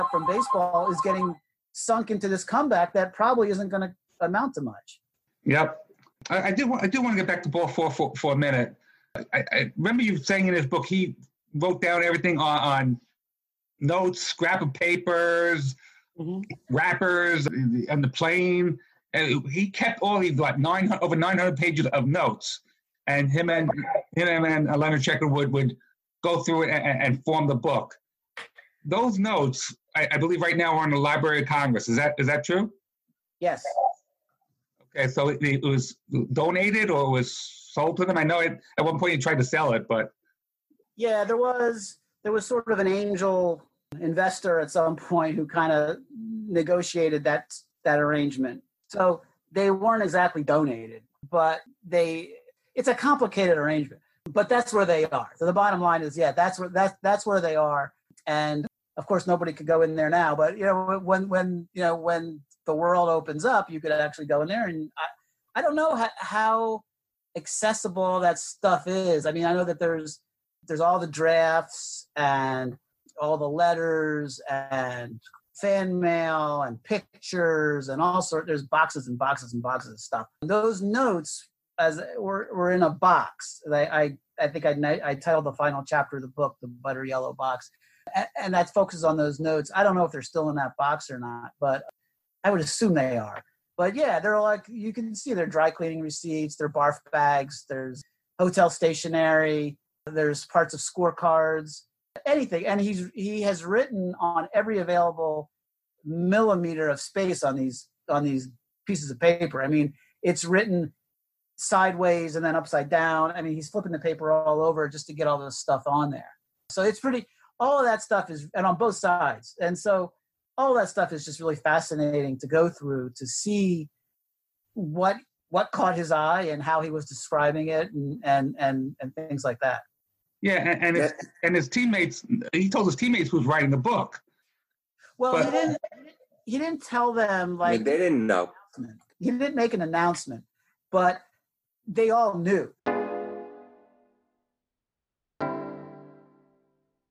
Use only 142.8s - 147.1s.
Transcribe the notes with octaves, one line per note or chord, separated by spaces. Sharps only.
G#3 B3 D4 F4 G#4
D3 G3 C4 E4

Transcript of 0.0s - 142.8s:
up from baseball is getting sunk into this comeback that probably isn't going to amount to much. Yep. I, I do. I do want to get back to ball four for, for a minute. I, I remember you saying in his book he wrote down everything on, on notes, scrap of papers, mm-hmm. wrappers, and the plane. And he kept all these like nine over nine hundred pages of notes, and him and him and Leonard Shecter would would go through it and, and form the book. Those notes, I, I believe, right now are in the Library of Congress. Is that is that true? Yes. Okay, so it, it was donated or was sold to them. I know it, at one point you tried to sell it, but Yeah, there was there was sort of an angel investor at some point who kind of negotiated that that arrangement. So they weren't exactly donated, but they it's a complicated arrangement. But that's where they are. So the bottom line is, yeah, that's where that's that's where they are. and of course nobody could go in there now. But you know when when you know when the world opens up, you could actually go in there, and I I don't know how, how accessible that stuff is. I mean, I know that there's there's all the drafts and all the letters and fan mail and pictures and all sorts. There's boxes and boxes and boxes of stuff. Those notes as were, were in a box. I, I, I think I, I titled the final chapter of the book "The Butter Yellow Box," and, that focuses on those notes. I don't know if they're still in that box or not, but I would assume they are. But yeah, they're like you can see they're dry cleaning receipts, they're barf bags, there's hotel stationery, there's parts of scorecards, anything. And he's he has written on every available millimeter of space on these on these pieces of paper. I mean, it's written sideways and then upside down. I mean, he's flipping the paper all over just to get all this stuff on there. So it's pretty all of that stuff is and on both sides. And so all that stuff is just really fascinating to go through to see what what caught his eye and how he was describing it and and and, and things like that. Yeah, and, and his, and his teammates. He told his teammates who was writing the book. Well, but, he didn't. He didn't tell them like I mean, they didn't know. He didn't make an announcement, but they all knew